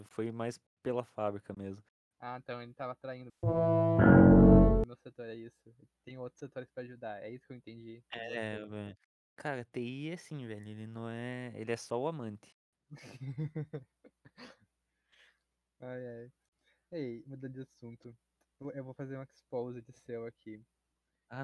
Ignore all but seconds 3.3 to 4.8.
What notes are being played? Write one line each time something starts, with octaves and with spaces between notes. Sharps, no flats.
A2 E3
F#1 C2 F#2
F1 A3